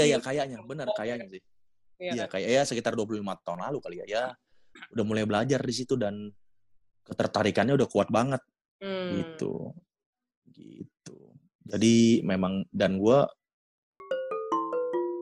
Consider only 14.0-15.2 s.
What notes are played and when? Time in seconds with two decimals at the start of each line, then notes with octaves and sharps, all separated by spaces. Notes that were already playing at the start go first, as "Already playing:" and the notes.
Already playing: G4
14.11 C5
14.31 A4
14.52 E4 C6
14.73 B4
14.93 F4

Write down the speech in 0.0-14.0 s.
Iya, iya, kayaknya. Benar, kayaknya sih. Iya, iya kan? kayak ya sekitar 25 tahun lalu kali ya. Ya, udah mulai belajar di situ dan ketertarikannya udah kuat banget. Hmm. Gitu. Gitu. Jadi memang, dan gue